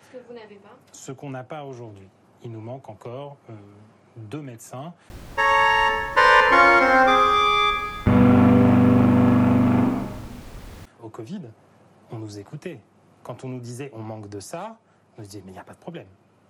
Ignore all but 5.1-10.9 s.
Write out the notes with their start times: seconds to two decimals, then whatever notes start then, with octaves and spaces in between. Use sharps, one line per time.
5.38 A4 C#5 A#5
6.17 A4 B4 C5 D5 A#5 C6
6.51 C#4 F4 A#4 C6 C#6
6.80 C4 C5
7.07 G#4 D6
8.07 G2 B2